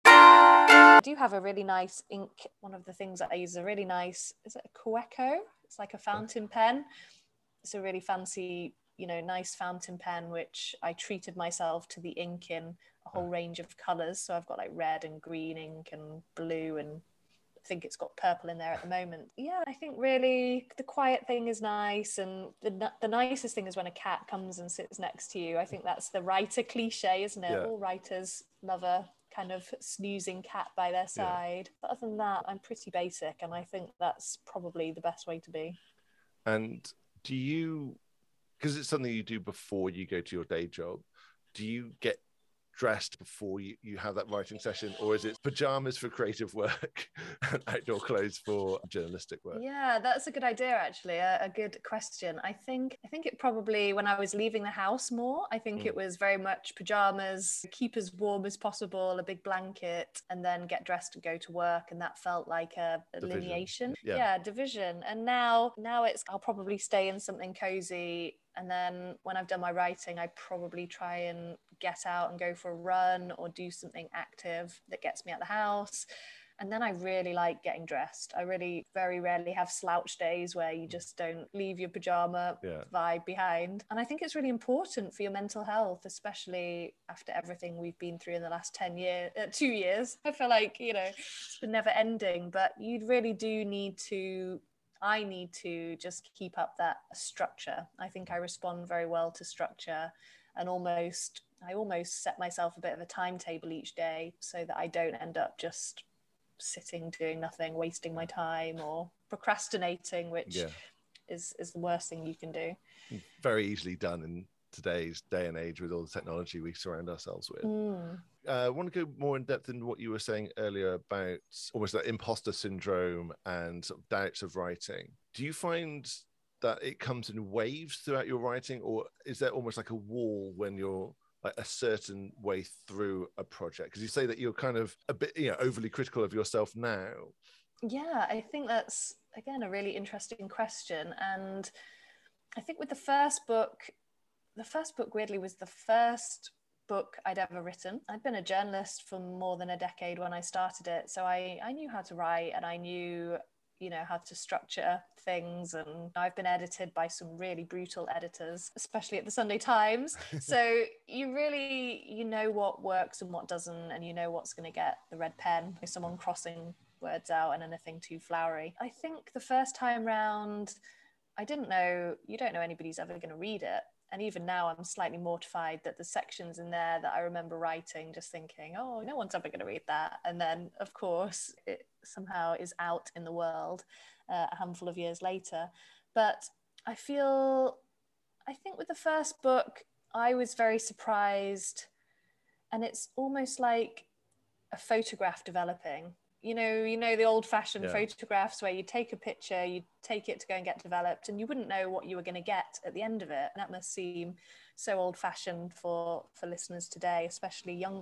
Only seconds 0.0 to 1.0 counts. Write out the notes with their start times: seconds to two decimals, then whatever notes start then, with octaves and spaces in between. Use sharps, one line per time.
0.05 D4 F4 A4 G5 A#5
0.68 D4 F4 A4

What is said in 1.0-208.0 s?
do have a really nice ink. One of the things that I use is a really nice, is it a Kaweco? It's like a fountain pen. It's a really fancy, you know, nice fountain pen, which I treated myself to the ink in a whole range of colors. So I've got like red and green ink and blue and think it's got purple in there at the moment. Yeah, I think really the quiet thing is nice, and the the nicest thing is when a cat comes and sits next to you. I think that's the writer cliche, isn't it? Yeah. All writers love a kind of snoozing cat by their side. Yeah. But other than that, I'm pretty basic, and I think that's probably the best way to be. And do you, because it's something you do before you go to your day job, do you get dressed before you, you have that writing session or is it pajamas for creative work and outdoor clothes for journalistic work? Yeah that's a good idea actually a, a, good question. I think i think it probably when i was leaving the house more i think mm. it was very much pajamas keep as warm as possible a big blanket and then get dressed and go to work and that felt like a, a delineation. Yeah. yeah division. And now now it's i'll probably stay in something cozy and then when I've done my writing, I probably try and get out and go for a run or do something active that gets me out the house. And then I really like getting dressed. I really very rarely have slouch days where you just don't leave your pajama yeah. vibe behind. And I think it's really important for your mental health, especially after everything we've been through in the last 10 years, uh, two years. I feel like, you know, it's been never ending, but you really do need to I need to just keep up that structure. I think I respond very well to structure and almost I almost set myself a bit of a timetable each day so that I don't end up just sitting doing nothing, wasting my time or procrastinating, which yeah. is is the worst thing you can do. Very easily done in today's day and age with all the technology we surround ourselves with. Mm. Uh, I want to go more in depth in what you were saying earlier about almost that imposter syndrome and sort of doubts of writing. Do you find that it comes in waves throughout your writing, or is there almost like a wall when you're like a certain way through a project? Because you say that you're kind of a bit, you know, overly critical of yourself now. Yeah, I think that's again a really interesting question, and I think with the first book, the first book weirdly was the first book I'd ever written. I'd been a journalist for more than a decade when I started it, so I I knew how to write and I knew you know how to structure things and i've been edited by some really brutal editors especially at the sunday times. So you really you know what works and what doesn't and you know what's going to get the red pen if someone crossing words out and anything too flowery. I think the first time round i didn't know you don't know anybody's ever going to read it and even now i'm slightly mortified that the sections in there that i remember writing just thinking oh no one's ever going to read that. And then of course it somehow is out in the world uh, a handful of years later. But i feel i think with the first book i was very surprised and it's almost like a photograph developing you know, you know the old-fashioned yeah. photographs where you take a picture, you take it to go and get developed, and you wouldn't know what you were going to get at the end of it. And that must seem so old-fashioned for for listeners today, especially young